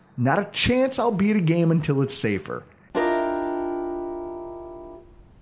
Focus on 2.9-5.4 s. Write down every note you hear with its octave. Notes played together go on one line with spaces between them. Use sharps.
D4 E4 F4 G4 A#4 D#5